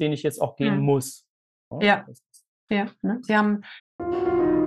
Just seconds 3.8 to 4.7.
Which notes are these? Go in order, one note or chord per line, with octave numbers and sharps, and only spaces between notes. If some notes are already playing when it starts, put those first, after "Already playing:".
F4
F#4
F4
D#4